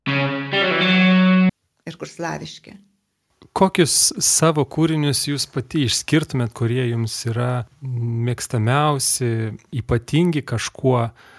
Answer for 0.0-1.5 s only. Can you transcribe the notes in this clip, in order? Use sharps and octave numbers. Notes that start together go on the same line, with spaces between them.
C#3
G3
F#3
E3
F#3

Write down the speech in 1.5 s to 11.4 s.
ir kur slaviški. Kokius savo kūrinius jūs pati išskirtumėt, kurie jums yra mėgstamiausi, ypatingi kažkuo,